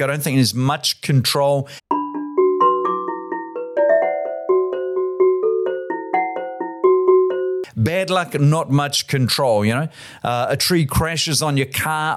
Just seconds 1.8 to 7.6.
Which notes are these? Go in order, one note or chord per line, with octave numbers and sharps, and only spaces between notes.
D4 B5
D4
F#4
B4 C6
E4 D6
E4
E4
B4
E4 D5
E5
C5 F#5
C5
F#4
C5
F#4
F#4
A4
C5
E4
E4 F#5
C5
E4
F#4
F#4
C5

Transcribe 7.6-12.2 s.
Bad luck not much control you know? Uh, a tree crashes on your car.